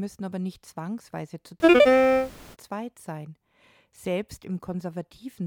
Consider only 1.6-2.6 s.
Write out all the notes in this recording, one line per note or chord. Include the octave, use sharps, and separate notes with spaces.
E4
F4
B3
D5
C4